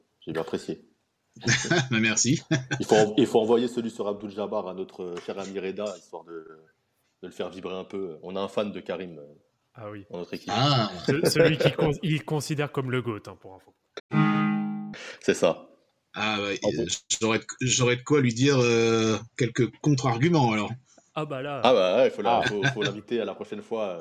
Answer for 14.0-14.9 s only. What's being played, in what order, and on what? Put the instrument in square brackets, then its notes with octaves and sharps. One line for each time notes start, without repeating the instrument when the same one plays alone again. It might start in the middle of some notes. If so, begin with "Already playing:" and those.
[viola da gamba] D#3 G#3